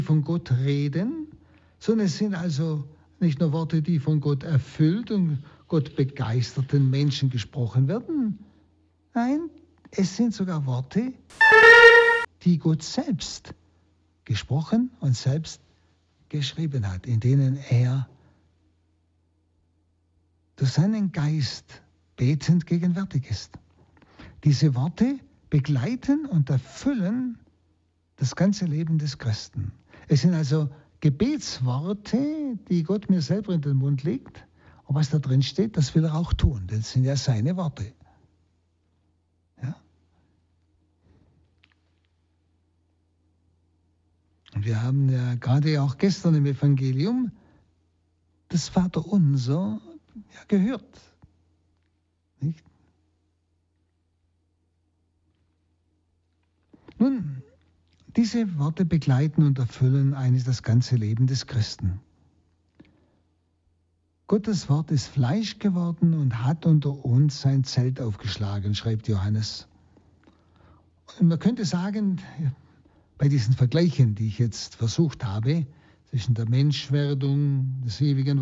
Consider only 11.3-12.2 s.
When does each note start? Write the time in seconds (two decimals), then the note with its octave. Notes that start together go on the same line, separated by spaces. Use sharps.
11.41 A5
11.52 A4
11.63 A#4